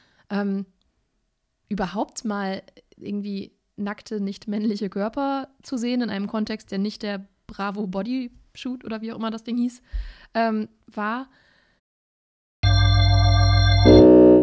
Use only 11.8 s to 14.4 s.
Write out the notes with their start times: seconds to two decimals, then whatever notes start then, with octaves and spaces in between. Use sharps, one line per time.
12.63 A1 G2 F5
13.85 B1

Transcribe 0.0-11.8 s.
Ähm, überhaupt mal irgendwie nackte, nicht männliche Körper zu sehen in einem Kontext, der nicht der Bravo Body Shoot oder wie auch immer das Ding hieß, ähm, war.